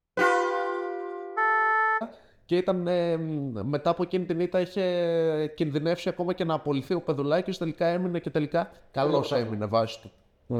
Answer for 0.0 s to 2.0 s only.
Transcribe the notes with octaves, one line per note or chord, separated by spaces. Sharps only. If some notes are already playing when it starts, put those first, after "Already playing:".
F4 G4 B4
A4